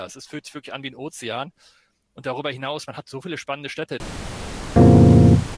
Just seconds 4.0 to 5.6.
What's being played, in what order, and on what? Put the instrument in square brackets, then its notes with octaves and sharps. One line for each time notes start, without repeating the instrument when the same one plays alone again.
[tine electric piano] F2 A2 C#3 F3 A#3 B3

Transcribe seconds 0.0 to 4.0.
Es fühlt sich wirklich an wie ein Ozean. Und darüber hinaus, man hat so viele spannende Städte.